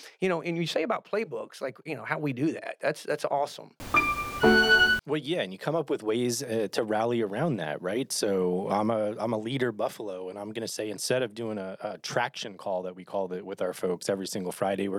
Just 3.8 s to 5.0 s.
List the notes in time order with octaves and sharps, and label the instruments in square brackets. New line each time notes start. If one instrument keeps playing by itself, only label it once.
[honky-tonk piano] D6 D7
[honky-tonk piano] A3 F#4 [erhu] F#6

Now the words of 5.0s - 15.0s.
Well, yeah, and you come up with ways uh, to rally around that, right? So I'm a I'm a leader Buffalo, and I'm going to say instead of doing a, a traction call that we called it with our folks every single Friday, we're